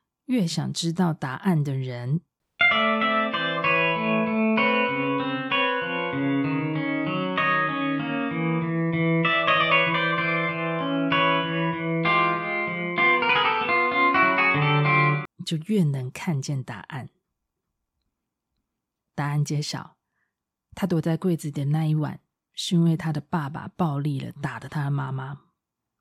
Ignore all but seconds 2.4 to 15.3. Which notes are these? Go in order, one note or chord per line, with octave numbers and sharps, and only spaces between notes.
F5
A3 D5 E5
C4 D5 E5
E3 C5 D5
E3 B4 C#5
A3
A3
C4 B4 C#5
C#3
C4
C4 B4 C#5
F3
C#3
D#3
C#4
F#3
D#3 C#5 D#5
C#4
A#3
E3
E3
E3
E3 D5 E5
C#5 D#5
E3 D5
B4 C#5
E3
C5 D5
E3 C5 D5
E3
C#4
E3 B4 C#5
E3
E3
G#3 F4 G4
G#3
F3
B3 F4 G4
A#4
B3 B4
G#4 A#4
G4 A4
B3
F4
C#4 F4
E4 F#4
F#3
F#4 G#4
D3
G4 A4
F#3 F4 G4